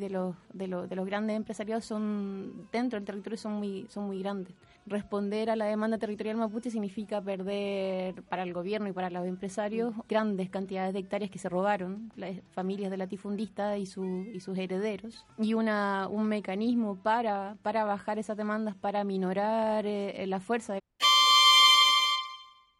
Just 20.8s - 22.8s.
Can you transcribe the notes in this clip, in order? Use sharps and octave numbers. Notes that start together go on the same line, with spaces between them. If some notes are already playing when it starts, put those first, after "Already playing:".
C6 D6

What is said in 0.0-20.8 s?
de los, de los, de los grandes empresarios son dentro del territorio son muy, son muy grandes. Responder a la demanda territorial mapuche significa perder para el gobierno y para los empresarios grandes cantidades de hectáreas que se robaron las familias de latifundistas y, su, y sus herederos. Y una, un mecanismo para, para bajar esas demandas, para minorar eh, la fuerza de